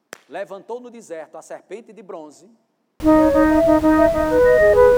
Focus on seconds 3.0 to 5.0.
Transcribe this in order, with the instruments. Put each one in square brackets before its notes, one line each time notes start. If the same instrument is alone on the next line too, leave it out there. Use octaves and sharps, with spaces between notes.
[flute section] D#4
C#5
D#4
E5
D#4
D#4
E5
D#4
B4
D#5
G#4
B4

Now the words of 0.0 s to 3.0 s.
levantou no deserto a serpente de bronze,